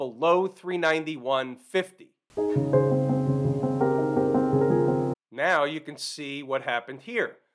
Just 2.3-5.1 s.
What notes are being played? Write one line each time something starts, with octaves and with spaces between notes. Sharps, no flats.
D#4 G#4
C#3
C#3 G#4 C5
C4
C4
C#3
C#3
C4
C4 G4 A#4
D#4
C4 G4 A#4
C4
C#3 G#4
A#4
F3 G#4
C4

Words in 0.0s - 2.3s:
below 391.50.